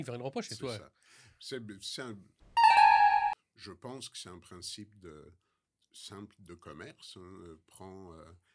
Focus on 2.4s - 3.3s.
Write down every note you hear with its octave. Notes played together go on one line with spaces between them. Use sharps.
A#5
A5
G5
G#5